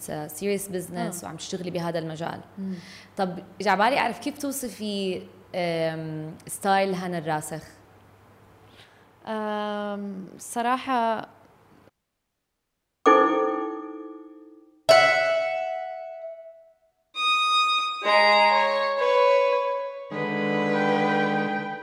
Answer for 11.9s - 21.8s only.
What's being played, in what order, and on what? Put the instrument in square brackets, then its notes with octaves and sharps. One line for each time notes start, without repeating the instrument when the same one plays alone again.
[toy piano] D#4 E4 A4 C5 G5 D6
[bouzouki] E5 F#5
[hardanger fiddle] D#6
G#3 A#5
C#5
B4 C#5
[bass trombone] D3 [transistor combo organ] D#3 G#3 [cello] B4
[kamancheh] G5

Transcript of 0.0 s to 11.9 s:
serious business آه. وعم تشتغلي بهذا المجال طب اجى عبالي أعرف كيف توصفي style هنا الراسخ؟ صراحة